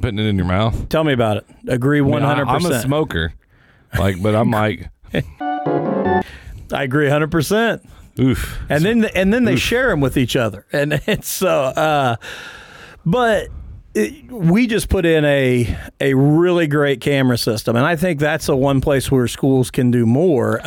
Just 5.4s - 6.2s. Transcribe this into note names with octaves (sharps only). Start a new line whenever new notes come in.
D4 F#5
D3 D#3 C#4 F4 G#4 B4
G3 A3 C4 C#4
F#2 G3 F#4 A5